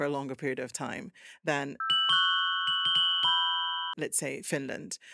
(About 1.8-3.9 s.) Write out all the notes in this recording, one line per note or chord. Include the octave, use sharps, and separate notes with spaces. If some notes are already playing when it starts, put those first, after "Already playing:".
Already playing: E6 G6
F#7
C#6 F#6 G7
F#7
G7
F#7
B5 E6 G6 G7